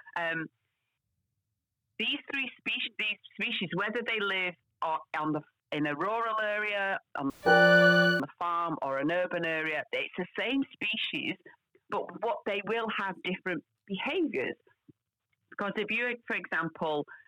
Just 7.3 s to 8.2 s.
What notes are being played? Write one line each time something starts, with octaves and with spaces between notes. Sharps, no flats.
F3 A#4 D5 G5 F#6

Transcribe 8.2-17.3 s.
the farm, or an urban area, it's the same species, but what they will have different behaviours. Because if you, for example,